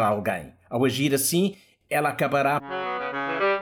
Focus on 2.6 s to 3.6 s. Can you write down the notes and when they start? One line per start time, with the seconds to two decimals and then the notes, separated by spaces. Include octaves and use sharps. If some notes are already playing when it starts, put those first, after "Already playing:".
Already playing: C#3
2.69 F#3
2.83 B3
2.98 C#3
3.12 C#3
3.27 E3
3.40 G3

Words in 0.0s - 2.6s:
alguém. Ao agir assim, ela acabará